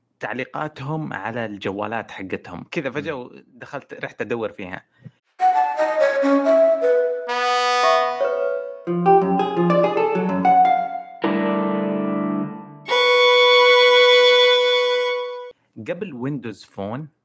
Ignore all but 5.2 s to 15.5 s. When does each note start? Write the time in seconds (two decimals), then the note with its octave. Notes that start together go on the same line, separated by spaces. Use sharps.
5.40 F#5
5.54 A5
5.77 D#5
5.99 C#5
6.23 C#4
6.45 E5
6.81 B4
7.29 B3
7.83 E5 C#6
8.21 B4 C#5
8.87 F3
9.06 G4
9.22 F#2
9.39 G#4
9.57 F3
9.70 D5
9.84 G#4
9.97 A4
10.15 F#3
10.29 F#2
10.45 F#5
10.65 F5
11.24 D3 G3 A3 D4 E4 A#4
12.89 B4 C#6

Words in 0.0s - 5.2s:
تعليقاتهم على الجوالات حقتهم. كذا فجأة دخلت رحت أدور فيها.